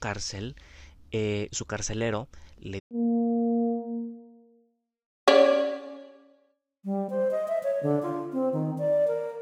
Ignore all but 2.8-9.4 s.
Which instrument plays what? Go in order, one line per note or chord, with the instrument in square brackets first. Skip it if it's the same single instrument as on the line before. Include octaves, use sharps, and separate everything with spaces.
[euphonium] A#3
[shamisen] C#4 C#5 D5
[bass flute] G3
C5
D#5
E5
C#5
D3
F4
C4
D#3
D5
A#4